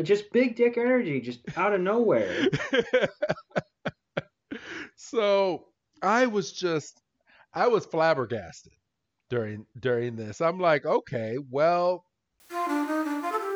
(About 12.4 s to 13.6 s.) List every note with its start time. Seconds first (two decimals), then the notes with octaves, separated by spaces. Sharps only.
12.51 F4
12.68 D4
12.87 D#4
13.04 D4
13.22 F4
13.32 A4
13.40 G4